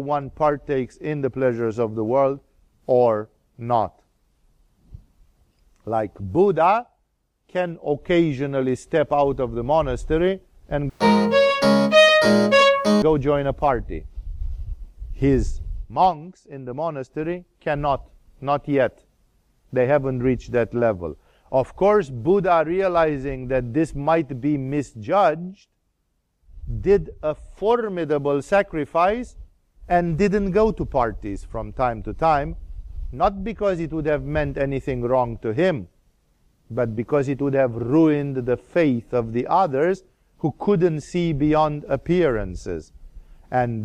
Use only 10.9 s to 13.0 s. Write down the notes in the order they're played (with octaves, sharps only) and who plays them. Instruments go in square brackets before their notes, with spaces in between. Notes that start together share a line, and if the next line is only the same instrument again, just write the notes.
[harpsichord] G#2 F3 G#3 [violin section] A#4
[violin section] C#5
[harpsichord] C#3 G#3 C#4 A#4
[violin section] D#5
[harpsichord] A#2 G#3 D#4 A#4
[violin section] C#5
[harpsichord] G#3 D#4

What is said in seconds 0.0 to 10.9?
one partakes in the pleasures of the world or not. Like Buddha can occasionally step out of the monastery and